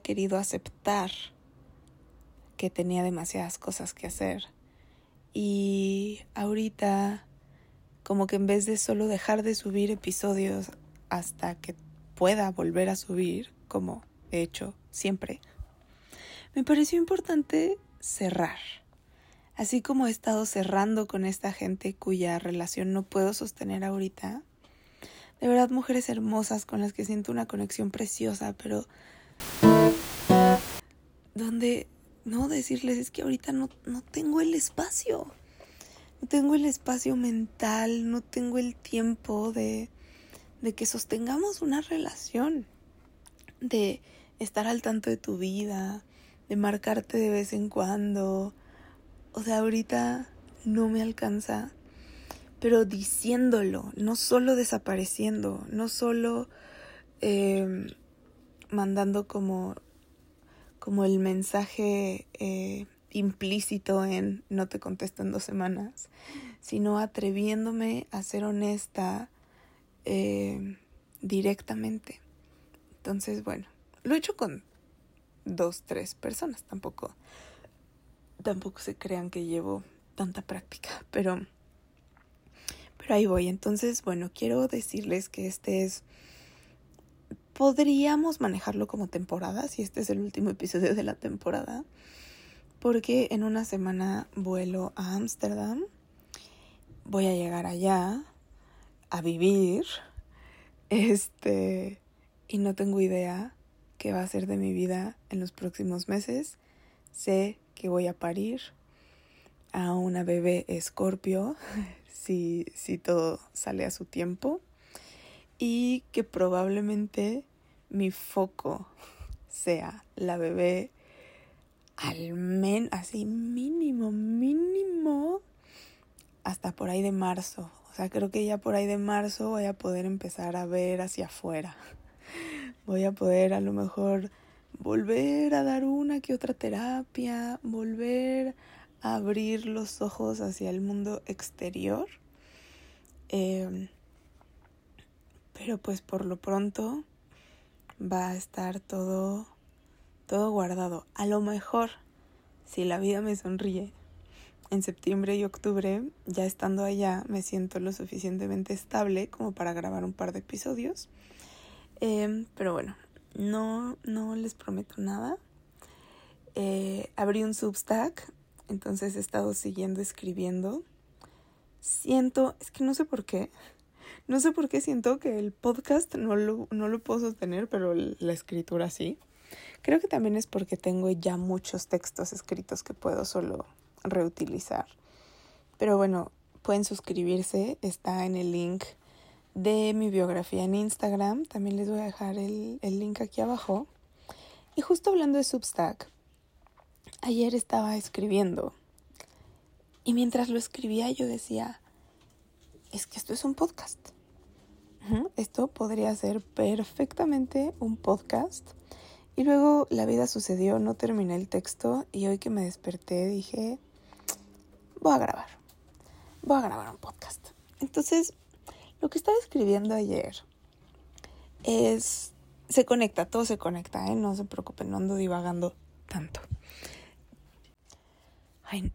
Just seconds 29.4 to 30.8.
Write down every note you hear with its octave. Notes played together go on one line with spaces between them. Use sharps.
D#3 A3 E4
F#3 B3 F#4